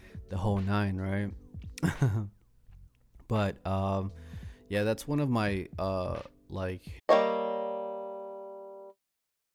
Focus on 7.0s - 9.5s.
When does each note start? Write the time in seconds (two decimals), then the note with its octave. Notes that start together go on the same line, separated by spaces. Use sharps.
7.09 G3 A#3 C#5 D#5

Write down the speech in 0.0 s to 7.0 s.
the whole nine, right? but um, yeah, that's one of my uh, like